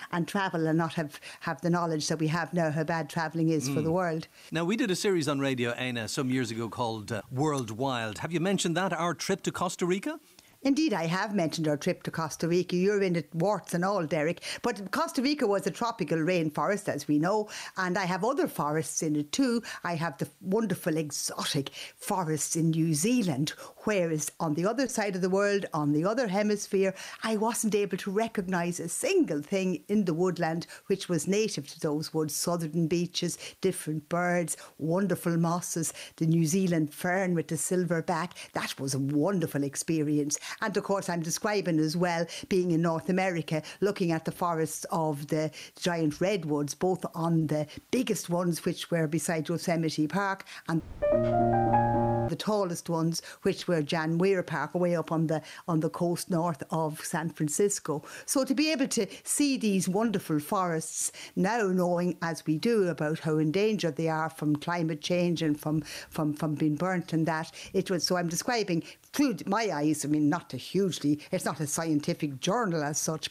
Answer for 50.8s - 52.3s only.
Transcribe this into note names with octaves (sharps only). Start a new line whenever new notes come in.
D5
A#2 D#5
F5
A#2
G5
A#2
G#5
A#2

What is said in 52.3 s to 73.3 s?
the tallest ones, which were John Muir Park, way up on the on the coast north of San Francisco. So to be able to see these wonderful forests now, knowing as we do about how endangered they are from climate change and from from from being burnt and that, it was so I'm describing through my eyes, I mean, not a hugely, it's not a scientific journal as such,